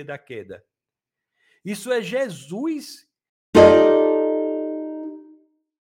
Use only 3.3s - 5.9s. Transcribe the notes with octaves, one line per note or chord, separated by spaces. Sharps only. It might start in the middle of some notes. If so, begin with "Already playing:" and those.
D#4 F4 G4 A4 D5 D#5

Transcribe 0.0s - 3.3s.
da queda? Isso é Jesus